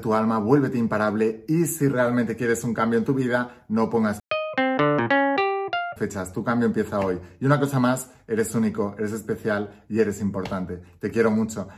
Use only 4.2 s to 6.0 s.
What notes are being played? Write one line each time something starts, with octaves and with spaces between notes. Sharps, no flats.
D#5
C4
D3
A#2
C#4
G4
F5